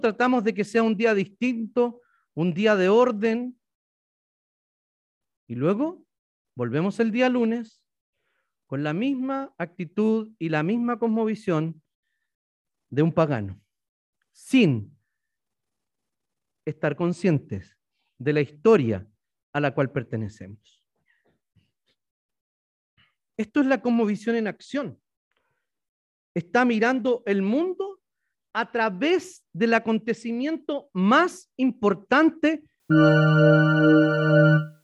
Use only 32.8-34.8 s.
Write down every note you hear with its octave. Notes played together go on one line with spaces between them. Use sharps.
D#3 D5 F6 F#6